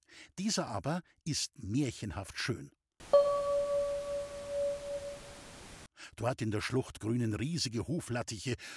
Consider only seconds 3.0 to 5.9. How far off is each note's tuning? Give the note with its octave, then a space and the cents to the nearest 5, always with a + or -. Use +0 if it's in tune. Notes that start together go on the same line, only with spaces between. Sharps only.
C#5 +45